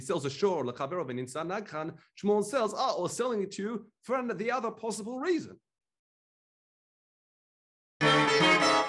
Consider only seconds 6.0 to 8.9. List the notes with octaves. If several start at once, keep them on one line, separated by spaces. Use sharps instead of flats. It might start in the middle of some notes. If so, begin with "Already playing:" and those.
D3 A3 C4
C#3 A4
F3 G#3 D#4
G#2 C#4 E5